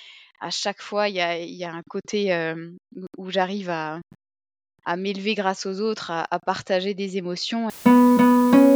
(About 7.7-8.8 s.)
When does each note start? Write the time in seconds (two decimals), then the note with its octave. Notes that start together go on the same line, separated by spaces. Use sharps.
7.86 B3
8.19 B3
8.53 C#4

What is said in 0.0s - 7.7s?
à chaque fois, il y a, y a, un côté où j'arrive à, m'élever grâce aux autres, à, partager des émotions.